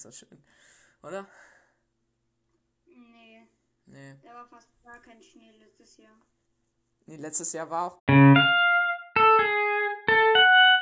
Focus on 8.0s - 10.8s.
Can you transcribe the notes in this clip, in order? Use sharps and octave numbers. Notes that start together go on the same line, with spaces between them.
C#3
F5
A4
G#4
A4
F#5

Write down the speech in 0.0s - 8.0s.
so schön. Oder? Nee. Nee. Da war fast gar kein Schnee letztes Jahr. Nee, letztes Jahr war auch